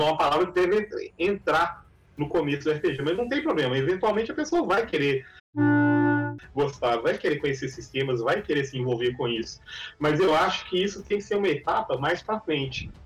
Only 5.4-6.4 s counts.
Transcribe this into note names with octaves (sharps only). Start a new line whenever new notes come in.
A#2 D4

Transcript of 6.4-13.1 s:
gostar, vai querer conhecer sistemas, vai querer se envolver com isso. Mas eu acho que isso tem que ser uma etapa mais para frente.